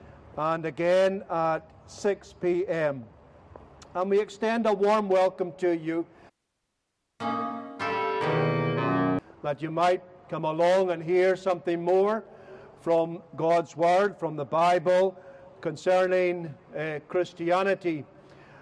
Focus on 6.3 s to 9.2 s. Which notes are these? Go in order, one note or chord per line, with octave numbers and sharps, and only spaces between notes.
A#3 C#4 D#4
G3 F4 G4 A4
E2 B2 D#3 A#3 G4
F#2 A#2